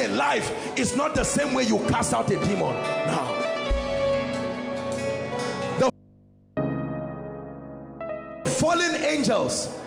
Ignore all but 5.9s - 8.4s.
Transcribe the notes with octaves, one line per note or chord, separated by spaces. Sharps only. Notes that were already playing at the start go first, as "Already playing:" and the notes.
Already playing: G1
C#2 C#3 E3 A3 C4 D#5
E5
D#5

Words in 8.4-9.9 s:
fallen angels